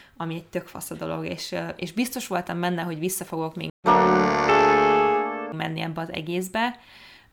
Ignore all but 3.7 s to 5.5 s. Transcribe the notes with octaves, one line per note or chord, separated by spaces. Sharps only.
D2 F#3 A3 A#3 D4
G#4 A4